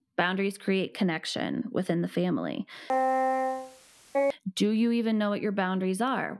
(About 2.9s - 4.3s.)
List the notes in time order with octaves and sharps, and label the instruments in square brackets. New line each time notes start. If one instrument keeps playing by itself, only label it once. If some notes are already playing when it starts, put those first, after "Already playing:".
Already playing: [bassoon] C4
C#4